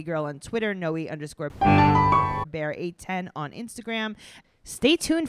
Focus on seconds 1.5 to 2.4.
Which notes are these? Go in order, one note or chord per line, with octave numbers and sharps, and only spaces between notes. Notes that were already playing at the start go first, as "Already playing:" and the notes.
G1 G2 D3 G5
A5
B5
C#6